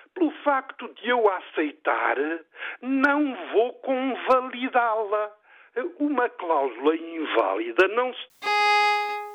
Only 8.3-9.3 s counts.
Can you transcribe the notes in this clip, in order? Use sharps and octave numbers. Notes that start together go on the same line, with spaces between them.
G#4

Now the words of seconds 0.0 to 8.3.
pelo facto de eu aceitar, não vou convalidá-la uma cláusula inválida não se